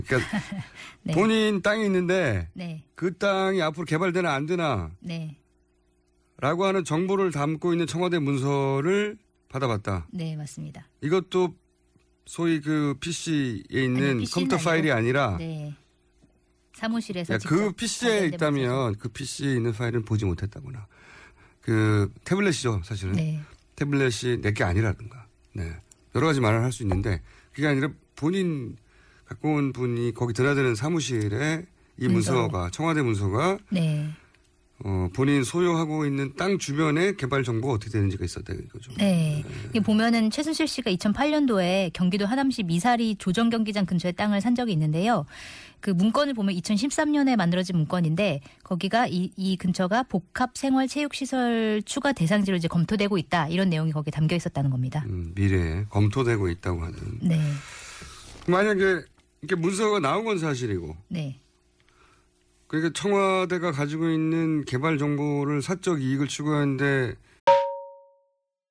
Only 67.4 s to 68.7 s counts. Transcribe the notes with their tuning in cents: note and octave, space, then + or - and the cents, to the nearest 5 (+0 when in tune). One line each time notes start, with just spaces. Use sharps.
C#5 +0 A#5 +0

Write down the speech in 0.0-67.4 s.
그러니까 네. 본인 땅이 있는데 네. 그 땅이 앞으로 개발되나 안 되나 네. 라고 하는 정보를 담고 있는 청와대 문서를 받아봤다. 네, 맞습니다. 이것도 소위 그 PC에 있는 PC는 컴퓨터 파일이. 아니라 네. 사무실에서 그 PC에. 있다면 그 PC에 있는 파일은 보지 못했다거나 그 태블릿이죠 사실은 네. 태블릿이 내게 아니라든가 네 여러 가지 말을 할 수 있는데 그게 아니라 본인 갖고 온 분이 거기 드나드는 사무실에 이 문서. 문서가 청와대 문서가 네. 어, 본인 소유하고 있는 땅 주변에 개발 정보가 어떻게 되는지가 있었다 이거죠. 네. 이게 보면은 최순실 씨가 2008년도에 경기도 하남시 미사리 조정 경기장 근처에 땅을 산 적이 있는데요. 그 문건을 보면 2013년에 만들어진 문건인데 거기가 이, 이 근처가 복합 생활 체육 시설 추가 대상지로 이제 검토되고 있다 이런 내용이 거기에 담겨 있었다는 겁니다. 음, 미래에 검토되고 있다고 하는. 네. 만약에 이렇게 문서가 나온 건 사실이고 네. 그러니까 청와대가 가지고 있는 개발 정보를 사적 이익을 추구하는데